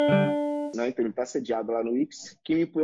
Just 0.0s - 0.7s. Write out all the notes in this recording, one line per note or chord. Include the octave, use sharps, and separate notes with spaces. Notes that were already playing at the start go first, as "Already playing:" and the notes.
Already playing: D4
D3 G3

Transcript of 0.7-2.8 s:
né? Então ele está sediado lá no Wix, que me põe